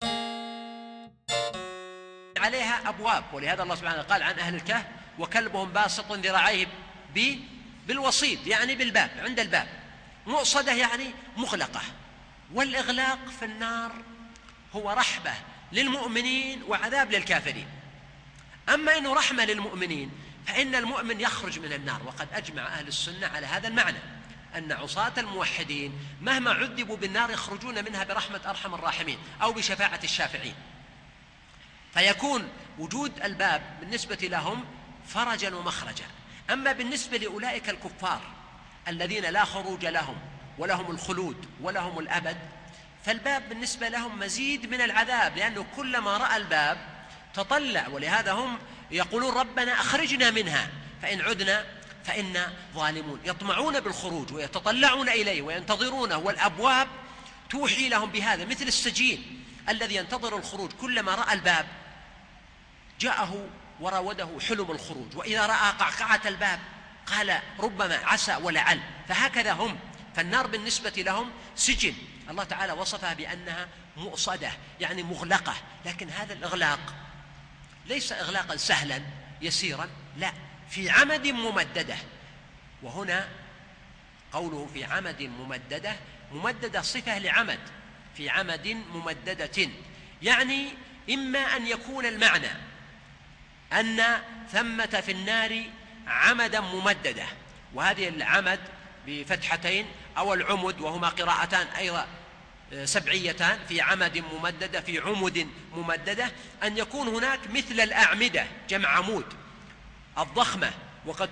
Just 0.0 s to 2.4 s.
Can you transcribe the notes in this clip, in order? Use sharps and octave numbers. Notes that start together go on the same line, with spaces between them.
A#3 D#4 G#4
D4 F4 A4 A#4 F5 A5
F#3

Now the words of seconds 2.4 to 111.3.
عليها أبواب. ولهذا الله سبحانه قال عن أهل الكهف وكلبهم باسط ذراعيه بالوسيط يعني بالباب عند الباب. مؤصدة يعني مغلقة. والإغلاق في النار هو رحبة للمؤمنين وعذاب للكافرين. أما أنه رحمة للمؤمنين فإن المؤمن يخرج من النار. وقد أجمع أهل السنة على هذا المعنى أن عصاة الموحدين مهما عذبوا بالنار يخرجون منها برحمة أرحم الراحمين أو بشفاعة الشافعين. فيكون وجود الباب بالنسبة لهم فرجا ومخرجا. أما بالنسبة لأولئك الكفار الذين لا خروج لهم ولهم الخلود ولهم الأبد فالباب بالنسبة لهم مزيد من العذاب لأنه كلما رأى الباب تطلع. ولهذا هم يقولون ربنا أخرجنا منها فإن عدنا فإنا ظالمون. يطمعون بالخروج ويتطلعون إليه وينتظرونه والأبواب توحي لهم بهذا مثل السجين الذي ينتظر الخروج. كلما رأى الباب جاءه وراوده حلم الخروج وإذا رأى قعقعة الباب قال ربما عسى ولعل. فهكذا هم فالنار بالنسبة لهم سجن. الله تعالى وصفها بأنها مؤصدة يعني مغلقة لكن هذا الإغلاق ليس إغلاقا سهلا يسيرا لا في عمد ممددة. وهنا قوله في عمد ممددة ممددة صفة لعمد في عمد ممددة. يعني إما أن يكون المعنى أن ثمة في النار عمدا ممددة وهذه العمد بفتحتين أو العمد وهما قراءتان أيضا سبعيتان في عمد ممددة في عمد ممددة أن يكون هناك مثل الأعمدة جمع عمود الضخمة وقد